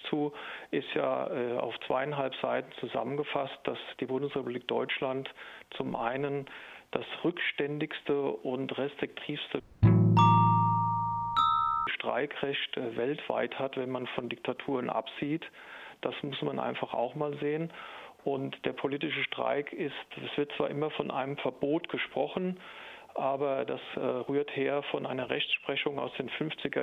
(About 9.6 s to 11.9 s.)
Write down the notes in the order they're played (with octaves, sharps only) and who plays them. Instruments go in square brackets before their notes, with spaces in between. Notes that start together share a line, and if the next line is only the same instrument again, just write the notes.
[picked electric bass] A2 E3 F#3
[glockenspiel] A#5 D6
D#6 E6